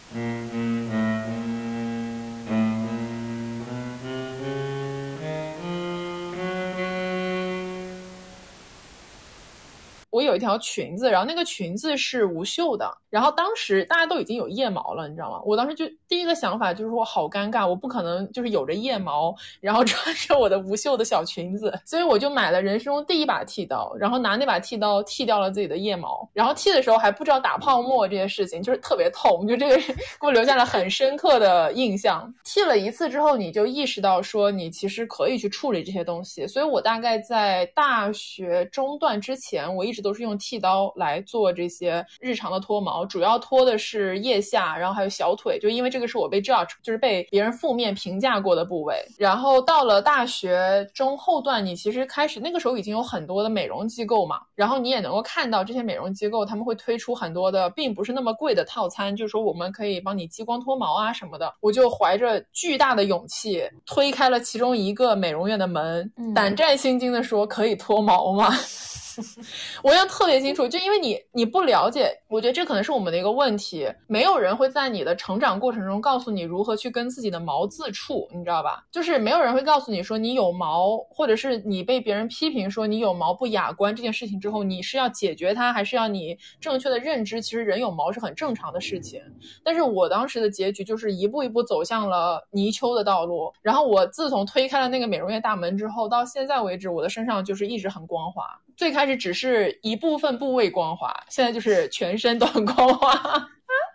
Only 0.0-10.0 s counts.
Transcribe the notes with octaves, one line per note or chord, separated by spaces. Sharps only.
A#2
A#2
A2
A#2
A2
A#2
B2
C3
C#3
D#3
F3
F#3
F#3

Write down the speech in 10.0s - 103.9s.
我有一条裙子，然后那个裙子是无袖的，然后当时大家都已经有腋毛了，你知道吗？我当时就第一个想法就是说好尴尬，我不可能就是有着腋毛，然后穿着我的无袖的小裙子，所以我就买了人生中第一把剃刀，然后拿那把剃刀剃掉了自己的腋毛，然后剃的时候还不知道打泡沫这些事情，就是特别痛，就这个给我。留下了很深刻的印象。剃了一次之后，你就意识到说，你其实可以去处理这些东西。所以我大概在大学中段之前，我一直都是用剃刀来做这些日常的脱毛，主要脱的是腋下，然后还有小腿，就因为这个是我被 judge，就是被别人负面评价过的部位。然后到了大学中后段，你其实开始那个时候已经有很多的美容机构嘛，然后你也能够看到这些美容机构他们会推出很多的并不是那么贵的套餐，就是说我们可以帮。你激光脱毛啊什么的，我就怀着巨大的勇气推开了其中一个美容院的门，胆战心惊的说：“可以脱毛吗？”我印象特别清楚，就因为你你不了解，我觉得这可能是我们的一个问题。没有人会在你的成长过程中告诉你如何去跟自己的毛自处，你知道吧？就是没有人会告诉你说你有毛，或者是你被别人批评说你有毛不雅观这件事情之后，你是要解决它，还是要你正确的认知，其实人有毛是很正常的事情。但是我当时的结局就是一步一步走向了泥鳅的道路。然后我自从推开了那个美容院大门之后，到现在为止，我的身上就是一直很光滑。最开始只是一部分部位光滑，现在就是全身都很光滑。